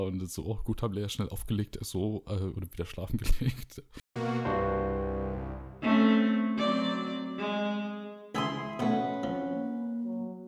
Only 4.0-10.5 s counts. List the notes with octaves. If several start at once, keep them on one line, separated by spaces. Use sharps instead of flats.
B2 A#3 F#4
C2 G2 F#4 C5
A3 C4 C#4
F#3 C4 D5
G#3
C#2 E4 G#4 E5 A5 C6
B2 A3 C#4 B4 F#5
F3 C4
A#3
F#3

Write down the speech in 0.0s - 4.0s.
und so, oh gut, haben wir ja schnell aufgelegt, so, äh, oder wieder schlafen gelegt.